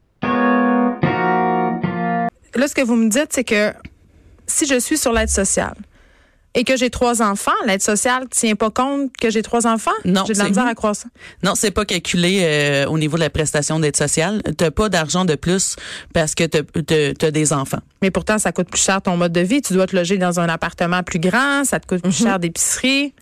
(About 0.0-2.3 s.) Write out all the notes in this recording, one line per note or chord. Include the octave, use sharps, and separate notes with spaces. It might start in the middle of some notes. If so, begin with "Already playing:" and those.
G#3 B3 F4 A#4 C#5
F3 A#3 D#4 F#4 A#4
F3 A#3 F4